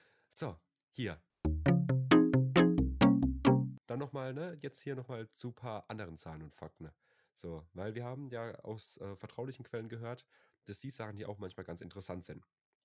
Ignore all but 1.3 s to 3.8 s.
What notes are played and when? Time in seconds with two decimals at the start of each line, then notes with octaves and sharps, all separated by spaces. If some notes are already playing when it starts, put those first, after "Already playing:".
1.45 D#2
1.66 C#3 F3
1.89 C3
2.11 F3 C4 D#4 G#4
2.34 C3
2.56 F3 C4 D#4 G#4
2.78 C2
3.01 C3 G3 A#3 C#4
3.23 C2
3.45 C3 G3 A#3 C#4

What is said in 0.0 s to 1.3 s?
So, hier.